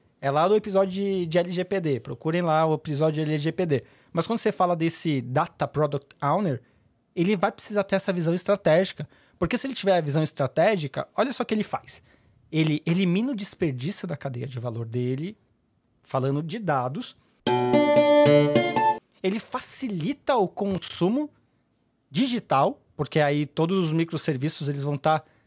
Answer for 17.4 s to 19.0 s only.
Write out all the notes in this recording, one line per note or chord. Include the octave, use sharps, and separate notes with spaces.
B2
D4
D4
D3
F4
A5